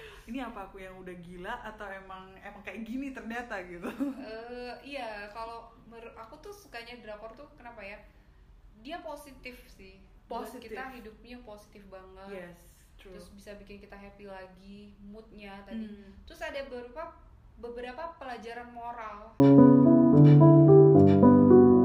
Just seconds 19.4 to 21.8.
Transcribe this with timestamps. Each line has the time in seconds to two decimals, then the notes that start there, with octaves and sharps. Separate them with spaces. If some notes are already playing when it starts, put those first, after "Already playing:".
Already playing: C#3
19.58 B3
19.85 E4
20.13 D3
20.40 E4
20.68 G4
20.95 G2
21.23 B3
21.50 F#4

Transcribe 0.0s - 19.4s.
ini apa aku yang udah gila atau emang emang kayak gini ternyata gitu Eh, iya, kalau aku tuh sukanya drakor tuh kenapa ya? Dia positif sih. Buat Positif. kita hidupnya positif banget. yes true Terus bisa bikin kita happy lagi, moodnya tadi. Hmm. Terus ada beberapa beberapa pelajaran moral.